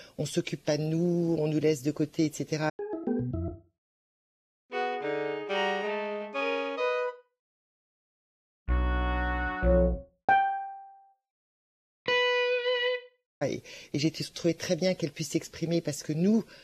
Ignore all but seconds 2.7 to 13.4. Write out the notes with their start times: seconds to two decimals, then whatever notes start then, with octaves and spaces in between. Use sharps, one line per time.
2.79 G#4
2.93 E4
3.07 A3 B3 G4
3.19 B2
3.33 F2 E4
4.72 B3 F#4 G#4
5.02 D3 D#4
5.49 G3 F#4 A#5
5.83 G#3 A3
6.35 C#4 A#4 D#6
6.77 B4 D#5 B5
8.68 B1 F#3 D4 F#4
9.63 B1 F2 F3 C#5
10.29 G5
12.08 B4